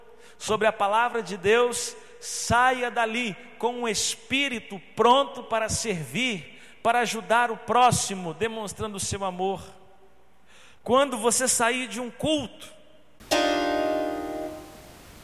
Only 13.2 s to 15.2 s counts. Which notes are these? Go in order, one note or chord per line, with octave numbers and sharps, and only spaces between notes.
D4 D#4 F4 G4 A#4 D#5